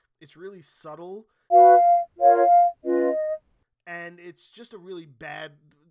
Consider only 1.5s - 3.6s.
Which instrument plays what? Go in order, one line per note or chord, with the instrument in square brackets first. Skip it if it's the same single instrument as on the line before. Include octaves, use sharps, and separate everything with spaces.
[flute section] F#4 B4 F5
F4 A#4 C#5 F5
C#4 F4 B4 D#5